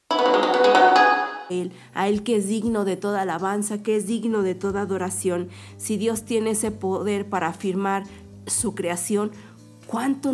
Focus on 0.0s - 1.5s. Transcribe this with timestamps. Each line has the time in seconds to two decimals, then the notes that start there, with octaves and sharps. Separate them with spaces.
0.11 E4
0.19 B3
0.26 F#3
0.34 G#3
0.43 F#3
0.54 B3
0.64 G#3
0.75 F#3
0.96 G#4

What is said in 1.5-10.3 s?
Él, a Él que es digno de toda alabanza, que es digno de toda adoración. Si Dios tiene ese poder para afirmar su creación, ¿cuánto